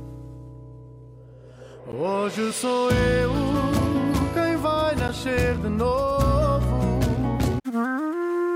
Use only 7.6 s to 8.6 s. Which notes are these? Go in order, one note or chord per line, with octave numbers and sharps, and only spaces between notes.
C4
A#3
C4
D#4
F4